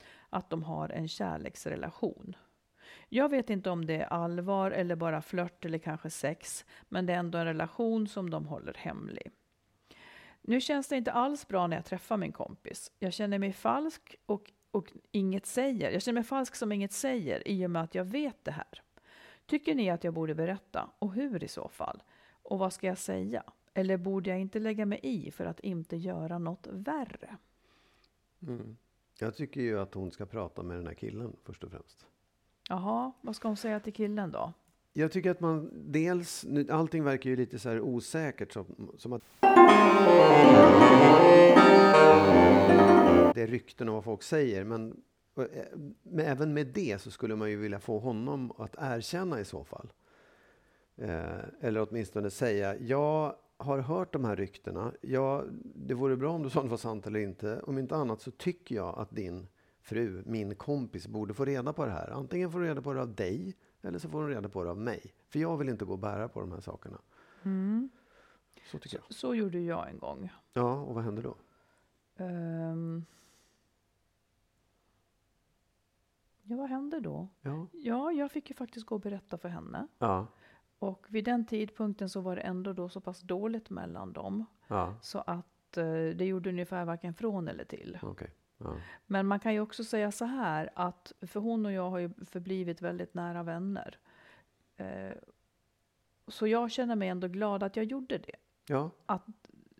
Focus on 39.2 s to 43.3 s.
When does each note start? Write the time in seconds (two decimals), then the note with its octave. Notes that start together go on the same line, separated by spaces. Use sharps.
39.43 G4
39.56 F4
39.68 G#3 D#4
39.86 G3
40.06 F3
40.19 D#3
40.31 D3
40.43 C3 D4
40.53 G#2
40.62 F2 D#4
40.71 G2
40.80 B2 D#4
40.90 C3
41.00 D3
41.09 D#3
41.18 F3
41.49 D4
41.56 G3 D#4
41.93 D#3
42.12 G2
42.31 F2
42.50 G2
42.69 F4
42.78 D#4
42.88 F4
42.97 D#4
43.06 F2 D4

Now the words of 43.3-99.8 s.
det är rykten och vad folk säger. Men, men även med det så skulle man ju vilja få honom att erkänna i så fall. Eh, eller åtminstone säga, jag har hört de här ryktena. Ja, det vore bra om du sa om det var sant eller inte. Om inte annat så tycker jag att din fru, min kompis, borde få reda på det här. Antingen får du reda på det av dig eller så får hon reda på det av mig. För jag vill inte gå och bära på de här sakerna. Så tycker jag. Så gjorde jag en gång. Ja, och vad händer då? Ehm. Ja, vad hände då? Ja. Ja, jag fick ju faktiskt gå och berätta för henne. Ja. Och vid den tidpunkten så var det ändå då så pass dåligt mellan dem. Ja. Så att eh, det gjorde ungefär varken från eller till. Okej. Ja. Men man kan ju också säga så här att för hon och jag har ju förblivit väldigt nära vänner. Eh, så jag känner mig ändå glad att jag gjorde det. Ja. Att,